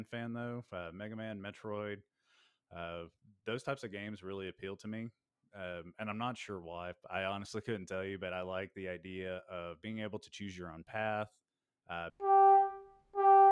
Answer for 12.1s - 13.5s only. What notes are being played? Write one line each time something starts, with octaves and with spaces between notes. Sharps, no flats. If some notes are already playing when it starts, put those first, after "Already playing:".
G4
G4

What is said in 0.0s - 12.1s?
fan, though. Uh, Mega Man, Metroid, uh, those types of games really appeal to me. Um, and I'm not sure why. I honestly couldn't tell you, but I like the idea of being able to choose your own path, uh,